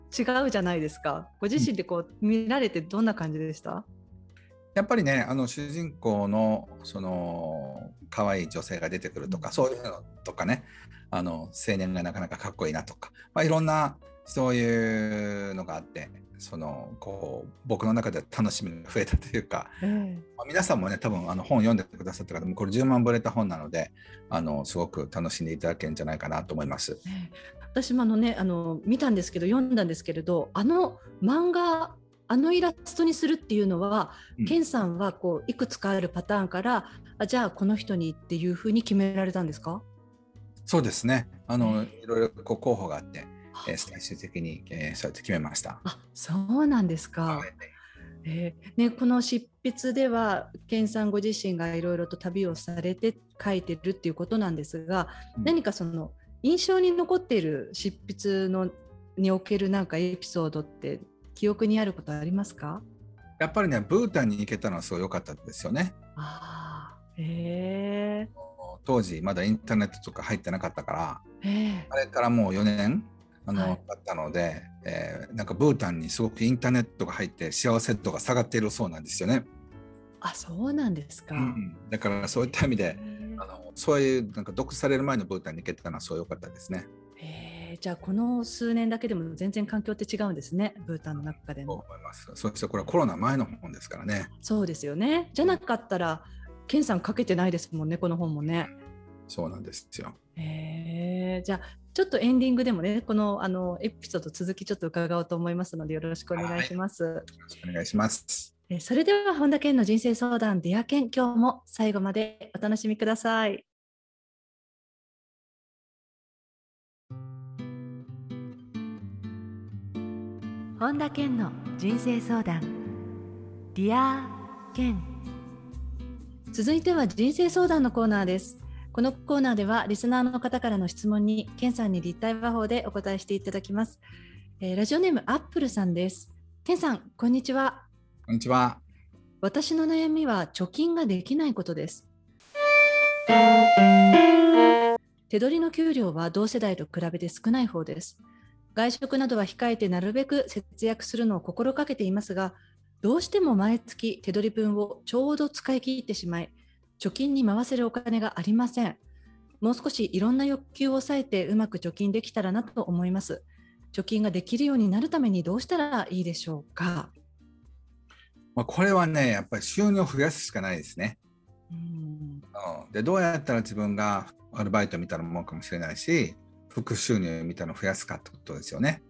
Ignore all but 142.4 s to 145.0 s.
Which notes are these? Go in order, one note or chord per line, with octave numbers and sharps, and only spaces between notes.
D5 D6
A3 A#3 F5
G3
E4 F4
A#3